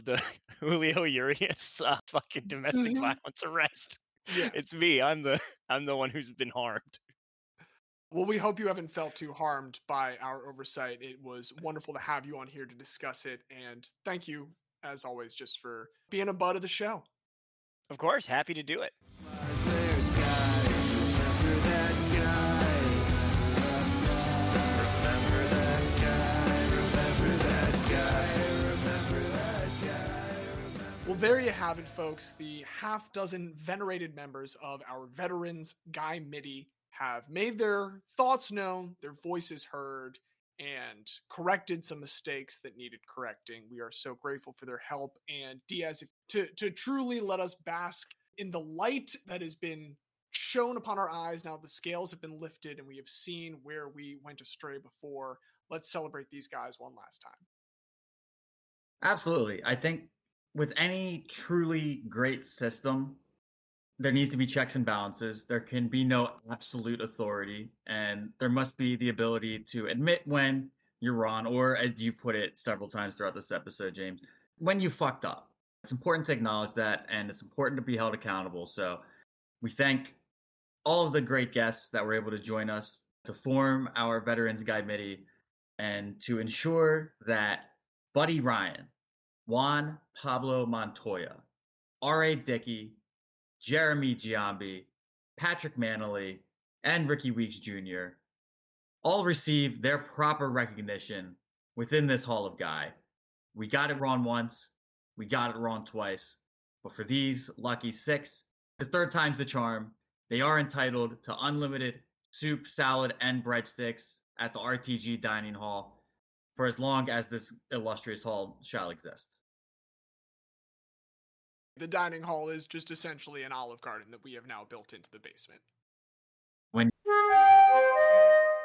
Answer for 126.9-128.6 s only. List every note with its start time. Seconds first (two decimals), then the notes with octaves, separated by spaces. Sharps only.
127.06 G#4
127.29 G5
127.70 C5
127.94 D#5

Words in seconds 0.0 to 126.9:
the Julio Urias uh, fucking domestic Mhm. violence arrest. Yes. It's me. I'm the I'm the one who's been harmed. Well, we hope you haven't felt too harmed by our oversight. It was wonderful to have you on here to discuss it. And thank you, as always, just for being a butt of the show. Of course, happy to do it. Well, there you have it, folks. The half dozen venerated members of our Veterans Guy-mittee have made their thoughts known, their voices heard, and corrected some mistakes that needed correcting. We are so grateful for their help. And Diaz, if, to, to truly let us bask in the light that has been shown upon our eyes now the scales have been lifted and we have seen where we went astray before let's celebrate these guys one last time Absolutely. I think with any truly great system, there needs to be checks and balances. There can be no absolute authority, and there must be the ability to admit when you're wrong, or as you've put it several times throughout this episode, James, when you fucked up. It's important to acknowledge that, and it's important to be held accountable. So we thank all of the great guests that were able to join us to form our Veterans Guy-mittee and to ensure that Buddy Ryan, Juan Pablo Montoya, R.A. Dickey, Jeremy Giambi, Patrick Mannelly, and Rickie Weeks Jr. all received their proper recognition within this Hall of Guy. We got it wrong once, we got it wrong twice, but for these lucky six, the third time's the charm. They are entitled to unlimited soup, salad, and breadsticks at the RTG Dining Hall for as long as this illustrious hall shall exist. The dining hall is just essentially an olive garden that we have now built into the basement When